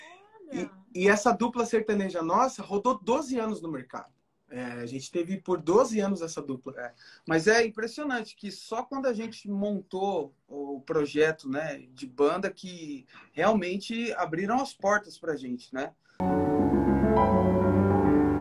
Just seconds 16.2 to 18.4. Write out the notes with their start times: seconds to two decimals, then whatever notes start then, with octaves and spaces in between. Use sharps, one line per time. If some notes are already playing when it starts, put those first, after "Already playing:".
Already playing: F#2 F#3 F#5 A5
16.29 D3
16.44 D3
16.58 C#2
16.73 C#2
16.87 C#2
17.03 A3
17.16 G1 G5 B5
17.32 F#3
17.46 F#3
17.61 G2
17.75 G3
17.90 D2
18.05 D3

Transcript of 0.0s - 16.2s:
E, e, essa dupla sertaneja nossa rodou 12 anos no mercado. É, a gente teve por 12 anos essa dupla. É. Mas é impressionante que só quando a gente montou o projeto né, de banda que realmente abriram as portas para a gente, né?